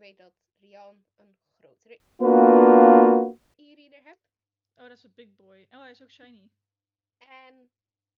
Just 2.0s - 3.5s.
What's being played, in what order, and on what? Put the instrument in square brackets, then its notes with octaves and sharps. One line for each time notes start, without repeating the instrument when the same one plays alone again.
[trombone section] A#3 B3 D4 F4 F#4 B4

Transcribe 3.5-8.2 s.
e-reader hebt. Oh, dat is een big boy. Oh, hij is ook shiny. En